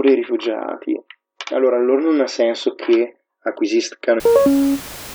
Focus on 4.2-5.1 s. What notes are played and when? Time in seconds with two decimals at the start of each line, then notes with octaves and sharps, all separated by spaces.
4.25 A#4
4.36 C#5
4.46 C#4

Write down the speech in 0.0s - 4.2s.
dei rifugiati. Allora, loro non ha senso che acquisiscano